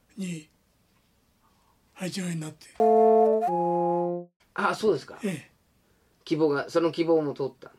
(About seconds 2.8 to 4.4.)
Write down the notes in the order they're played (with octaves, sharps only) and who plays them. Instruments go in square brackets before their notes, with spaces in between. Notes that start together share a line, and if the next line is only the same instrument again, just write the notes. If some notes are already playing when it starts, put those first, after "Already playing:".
Already playing: [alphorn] A3 [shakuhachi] F5
[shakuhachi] D5
E5
F5
[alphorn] F3 [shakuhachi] G#5